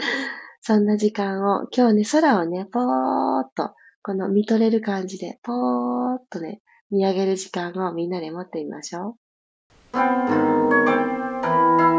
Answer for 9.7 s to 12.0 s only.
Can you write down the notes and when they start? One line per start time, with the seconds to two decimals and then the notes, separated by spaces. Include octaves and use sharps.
9.93 B3 C4 F4 G5
10.27 G#2 D#3 F4
10.71 C#5
10.86 C4 C5 G5 D6
11.43 E3 A#4 B4 A5
11.78 E4 F5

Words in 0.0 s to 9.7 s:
そんな時間を、今日ね、空をね、ぽーっと、この見とれる感じで、ぽーっとね、見上げる時間をみんなで持ってみましょう。